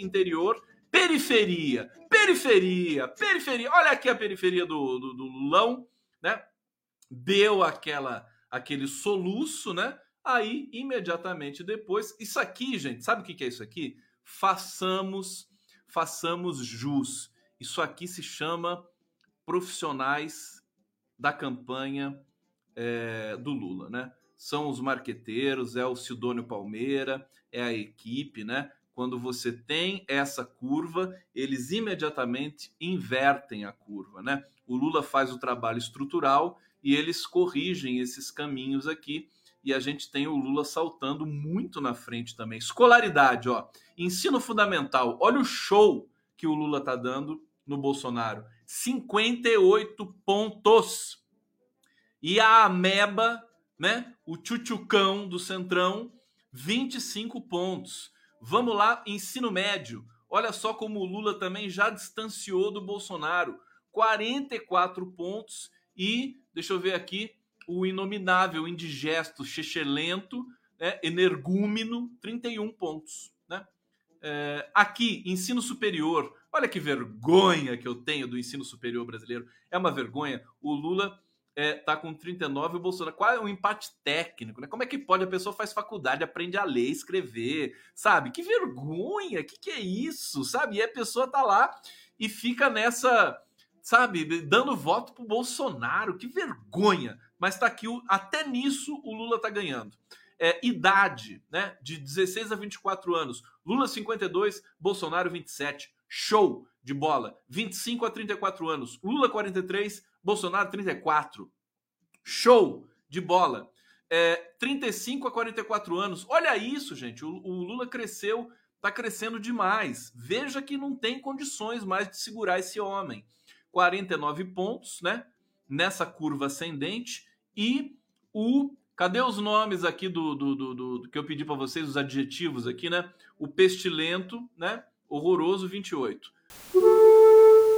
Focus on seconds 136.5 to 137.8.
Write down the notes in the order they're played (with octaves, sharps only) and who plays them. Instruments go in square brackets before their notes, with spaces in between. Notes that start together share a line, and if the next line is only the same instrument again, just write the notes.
[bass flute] F#4
A4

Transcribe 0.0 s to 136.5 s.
Interior, periferia, periferia, periferia. Olha aqui a periferia do, do, do Lulão, né? Deu aquela aquele soluço, né? Aí, imediatamente depois, isso aqui, gente, sabe o que é isso aqui? façamos, façamos jus. Isso aqui se chama profissionais da campanha é, do Lula, né? São os marqueteiros, é o Sidônio Palmeira, é a equipe, né? Quando você tem essa curva, eles imediatamente invertem a curva, né? O Lula faz o trabalho estrutural e eles corrigem esses caminhos aqui e a gente tem o Lula saltando muito na frente também. Escolaridade, ó. Ensino fundamental. Olha o show que o Lula tá dando no Bolsonaro. 58 pontos. E a ameba, né? O tchutchucão do Centrão, 25 pontos. Vamos lá, ensino médio. Olha só como o Lula também já distanciou do Bolsonaro. 44 pontos. E, deixa eu ver aqui, o inominável, indigesto, chechelento, né, energúmeno, 31 pontos. Né? É, aqui, ensino superior. Olha que vergonha que eu tenho do ensino superior brasileiro. É uma vergonha. O Lula é, tá com 39 e o Bolsonaro. Qual é um empate técnico, né? Como é que pode? A pessoa faz faculdade, aprende a ler, escrever, sabe? Que vergonha! Que que é isso? Sabe? E a pessoa tá lá e fica nessa, sabe, dando voto pro Bolsonaro. Que vergonha! Mas tá aqui, até nisso o Lula tá ganhando. É, idade, né? De 16 a 24 anos. Lula 52, Bolsonaro 27. Show de bola. 25 a 34 anos. Lula 43, Bolsonaro 34. Show de bola. É, 35 a 44 anos. Olha isso, gente. O, o Lula cresceu, está crescendo demais. Veja que não tem condições mais de segurar esse homem. 49 pontos, né? Nessa curva ascendente. E o. Cadê os nomes aqui do, do, do, do que eu pedi para vocês, os adjetivos aqui, né? O pestilento, né? Horroroso, 28.